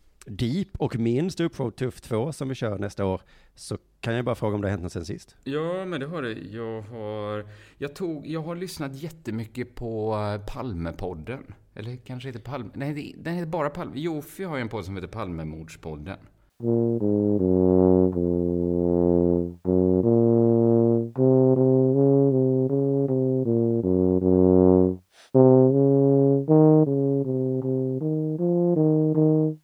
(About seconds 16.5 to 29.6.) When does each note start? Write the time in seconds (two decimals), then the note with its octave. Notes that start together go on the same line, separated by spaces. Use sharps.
16.63 A#2
17.01 G#2
17.39 F#2
18.15 F2
19.66 F#2
20.04 A#2
21.18 C3
21.56 C3
21.94 C#3
22.32 C3
22.70 C#3
23.08 C3
23.45 A#2
23.83 F#2
24.22 F#2
25.35 C3
25.73 C#3
26.49 D#3
26.87 C#3
27.25 C3
27.62 C3
28.01 D#3
28.39 F3
28.76 D#3
29.15 D#3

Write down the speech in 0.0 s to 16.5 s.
Deep och min ståuppshow Tuff 2 som vi kör nästa år, så kan jag bara fråga om det har hänt något sen sist. Ja, men det har det. Jag har, jag tog, jag har lyssnat jättemycket på eh, Palmepodden. Eller kanske heter Palme... Nej, den heter bara Palme. Jofi har ju en podd som heter Palmemordspodden.